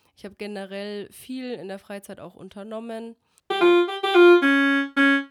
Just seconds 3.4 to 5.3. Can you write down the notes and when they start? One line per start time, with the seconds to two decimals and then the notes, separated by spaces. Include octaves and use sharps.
3.50 G4
3.61 F4
3.88 G4
4.04 G4
4.15 F4
4.42 C#4
4.97 C#4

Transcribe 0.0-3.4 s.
Ich habe generell viel in der Freizeit auch unternommen